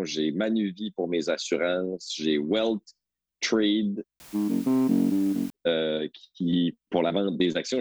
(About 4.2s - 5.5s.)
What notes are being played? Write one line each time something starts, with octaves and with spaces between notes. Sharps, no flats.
G#2
F#1
C3
F#1
G2
F#1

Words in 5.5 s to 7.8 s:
euh, qui pour la vente des actions.